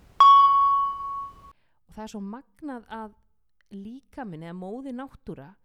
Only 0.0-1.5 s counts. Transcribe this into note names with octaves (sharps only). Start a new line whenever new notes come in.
C#6